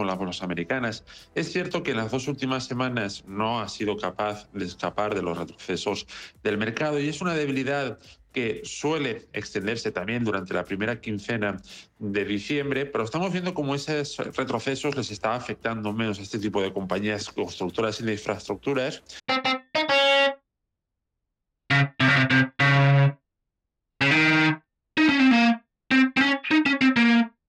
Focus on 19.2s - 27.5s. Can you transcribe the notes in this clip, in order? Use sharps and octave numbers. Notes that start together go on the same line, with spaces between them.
C4
C4
D#4
C#4
C#3
C3
C#3
C3
C3
C#3
C#3
D#3
D#4
C#4
C4
A#3
C4
C4
C#4
D#4
C#4
C4
A#3